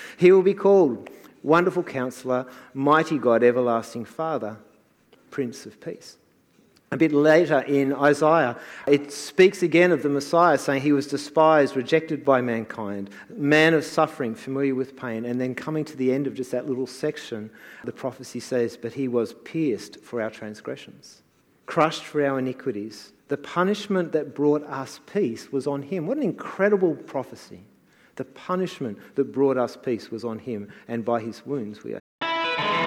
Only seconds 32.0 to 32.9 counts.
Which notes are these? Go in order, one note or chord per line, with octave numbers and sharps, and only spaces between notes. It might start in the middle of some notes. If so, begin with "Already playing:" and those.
E4
B4
D3 G#3
B1 E3